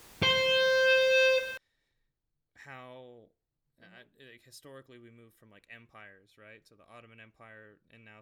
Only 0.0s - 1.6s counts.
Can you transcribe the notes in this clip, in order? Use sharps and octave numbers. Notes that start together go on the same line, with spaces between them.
C5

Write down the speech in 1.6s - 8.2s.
how uh, like, historically we moved from like empires right to the ottoman empire and now